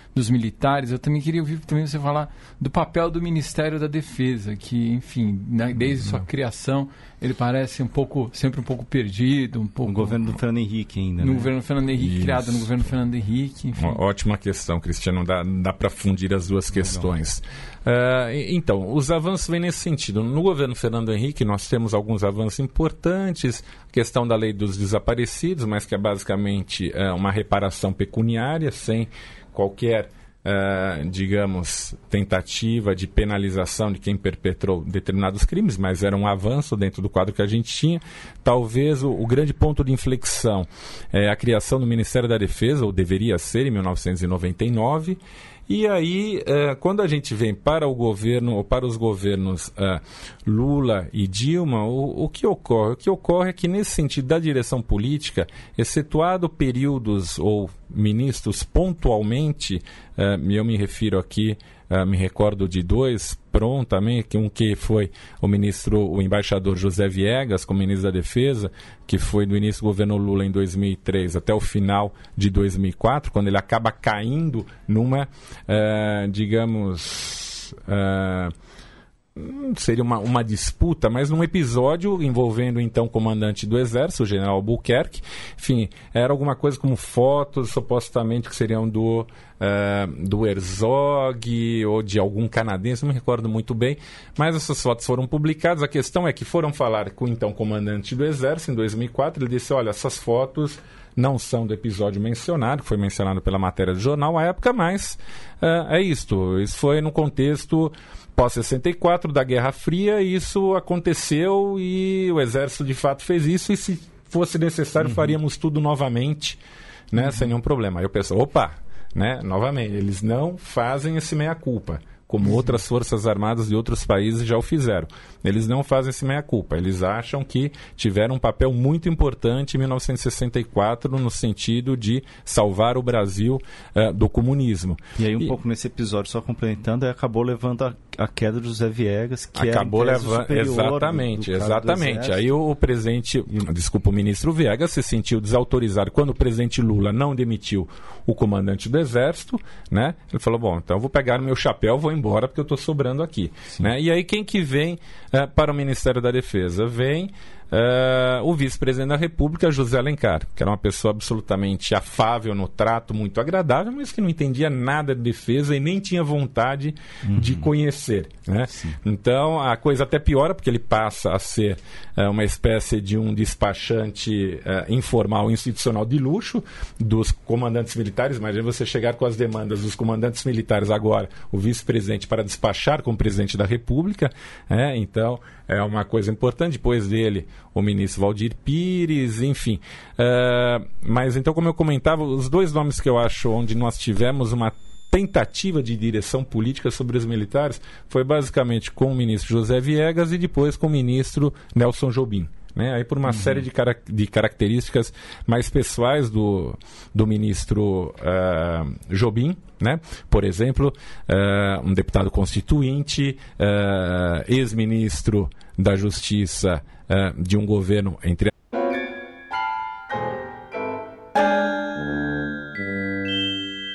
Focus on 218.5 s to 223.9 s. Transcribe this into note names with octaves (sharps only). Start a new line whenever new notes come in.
B3 C4 F4 F#4 B4 C#5
G#6 A6 C#7 D7
G5 A5 B5 F6 C7 F#7
E1 A4 C5 G#5 G6 A#6
G4
G#1 A4 B4 E5 A5 D7
G#3 D4 D5 G#5 F6 G6 G#6
D2
G2 B6
E7 G7